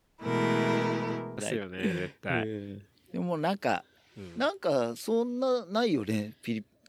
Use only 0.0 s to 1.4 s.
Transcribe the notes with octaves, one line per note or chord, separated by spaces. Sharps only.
B2 E3 G#3 A3 E4 A#4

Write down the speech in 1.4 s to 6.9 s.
ますよね、絶対。うんでもなんか、うんなんかそんなないよね、ピリ。